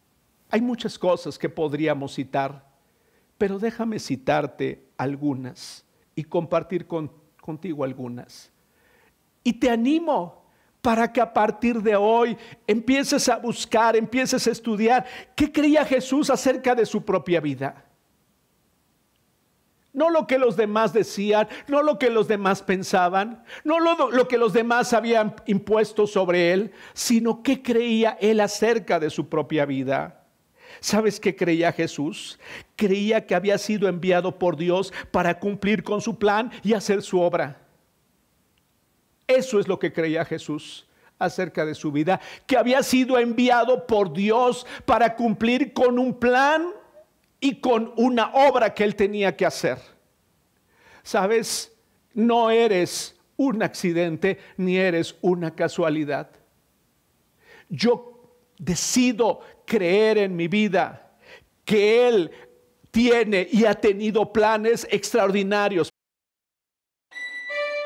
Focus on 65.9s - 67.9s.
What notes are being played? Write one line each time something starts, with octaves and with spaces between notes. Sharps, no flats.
B6
D5